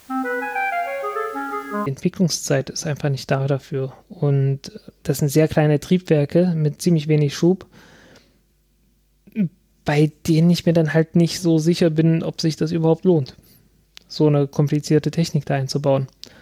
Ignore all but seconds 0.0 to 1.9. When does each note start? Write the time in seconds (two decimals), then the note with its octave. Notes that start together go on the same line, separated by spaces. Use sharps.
0.09 C4
0.24 B4
0.42 G#5
0.55 G5
0.72 F5
0.87 C#5
1.03 G#4
1.16 A4
1.35 C#4
1.52 G#4
1.72 G#3